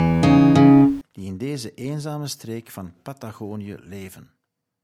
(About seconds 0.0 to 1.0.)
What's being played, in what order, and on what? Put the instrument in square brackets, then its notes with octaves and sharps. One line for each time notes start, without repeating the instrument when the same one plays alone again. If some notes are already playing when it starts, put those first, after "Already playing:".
Already playing: [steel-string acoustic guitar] E2 E3
C#3 D#4
C#3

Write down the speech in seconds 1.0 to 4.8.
die in deze eenzame streek van Patagonië leven.